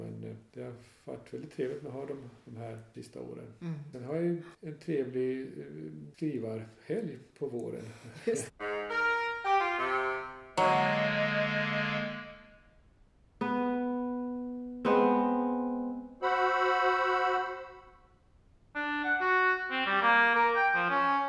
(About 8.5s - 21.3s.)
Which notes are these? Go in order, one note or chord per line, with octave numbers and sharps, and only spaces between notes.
G#2
A#4
G4
F4
C3
D3 F#3 G#3 A#3 D#5
B3 B4
G#3 B3 C4
F#4 C5 F#5 B5 E6
D4
F#5
F#4
C4
G3
A#3
A#4
G5
F3
C#4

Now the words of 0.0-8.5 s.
men eh, det har varit väldigt trevligt med att ha dem de här sista åren. Mm. Sen har jag ju en trevlig eh, skrivarhelg på våren. Just